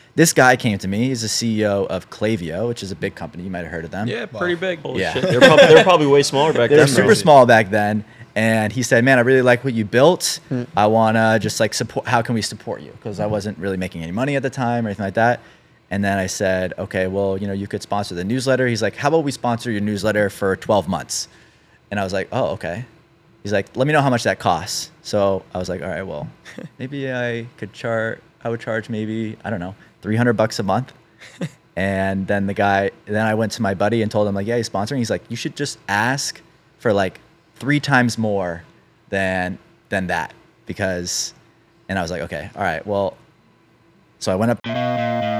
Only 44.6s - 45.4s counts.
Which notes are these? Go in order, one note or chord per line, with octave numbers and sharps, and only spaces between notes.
A#2 E5
B2 D#5 F5
A#2
A2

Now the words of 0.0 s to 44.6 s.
This guy came to me. He's the CEO of Klaviyo, which is a big company. You might have heard of them. Yeah, pretty big. Holy Yeah. shit. They're probably, they're probably way smaller back then. They're super though. small back then. And he said, "Man, I really like what you built. Hmm. I want to just like support. How can we support you? Because I wasn't really making any money at the time or anything like that." And then I said, "Okay, well, you know, you could sponsor the newsletter." He's like, "How about we sponsor your newsletter for 12 months?" And I was like, "Oh, okay." He's like, "Let me know how much that costs." So I was like, "All right, well, maybe I could charge. I would charge maybe I don't know, 300 bucks a month." And then the guy, then I went to my buddy and told him like, yeah, he's sponsoring. He's like, you should just ask for like three times more than than that because. And I was like, okay, all right, well. So I went up.